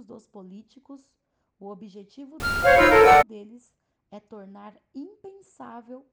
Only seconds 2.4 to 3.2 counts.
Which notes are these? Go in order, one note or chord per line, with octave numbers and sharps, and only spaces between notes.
F6
C5 C#5 F5
D#4 F4 B5 E6
A4 A#4
D5 F#5 E6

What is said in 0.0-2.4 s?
dos políticos, o objetivo